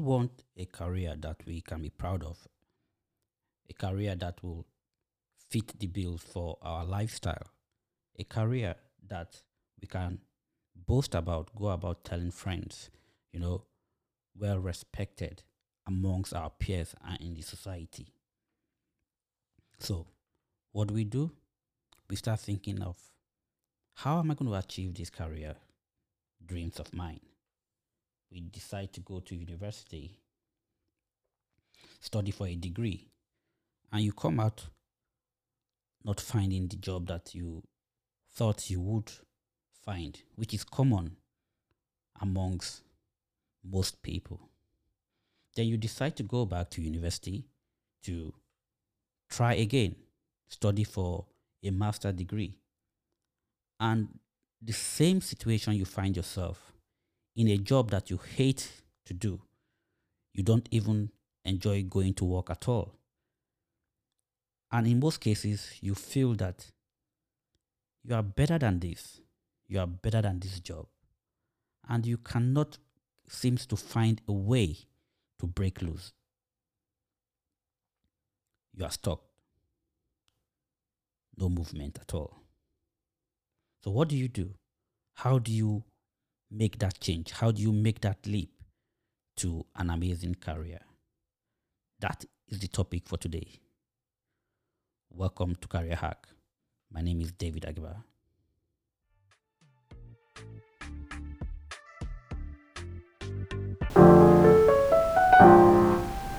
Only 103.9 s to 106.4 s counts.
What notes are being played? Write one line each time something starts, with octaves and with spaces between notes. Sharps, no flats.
F2 D3 F3 A3 G4
G#4
A4
C#5
E5
F#5
F#5
A#1 G#2 F3 G5